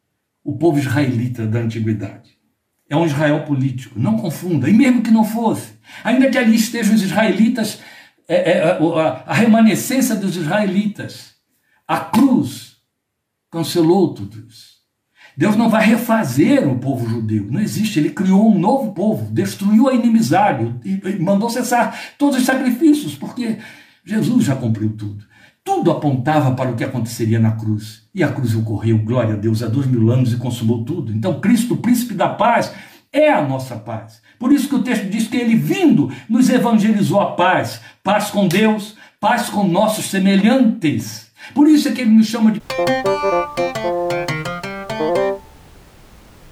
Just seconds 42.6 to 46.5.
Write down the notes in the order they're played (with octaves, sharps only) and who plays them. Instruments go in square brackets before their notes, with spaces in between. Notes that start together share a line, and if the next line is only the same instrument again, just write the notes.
[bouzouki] C4
[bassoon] F3
[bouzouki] C4
[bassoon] G3 [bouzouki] D4
[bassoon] G3
F3
[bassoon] F3 [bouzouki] C4
[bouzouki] A3
[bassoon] F3
[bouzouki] D#3
D#3
F3
G3
A3
[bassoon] D#3
F3
[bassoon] G3 [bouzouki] C4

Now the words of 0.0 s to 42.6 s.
o povo israelita da antiguidade. É um Israel político, não confunda, e mesmo que não fosse, ainda que ali estejam os israelitas, é, é, a, a remanescência dos israelitas, a cruz, cancelou tudo. Deus não vai refazer o povo judeu, não existe. Ele criou um novo povo, destruiu a inimizade e mandou cessar todos os sacrifícios, porque Jesus já cumpriu tudo. Tudo apontava para o que aconteceria na cruz. E a cruz ocorreu, glória a Deus, há dois mil anos e consumou tudo. Então, Cristo, príncipe da paz, é a nossa paz. Por isso que o texto diz que ele, vindo, nos evangelizou a paz. Paz com Deus, paz com nossos semelhantes por isso é que ele nos chama de